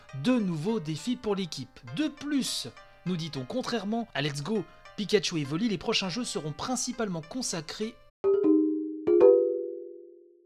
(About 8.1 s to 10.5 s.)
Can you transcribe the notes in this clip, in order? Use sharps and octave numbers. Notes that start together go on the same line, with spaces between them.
G4
G#4
D#4 G4
F4 G#4
G4 B4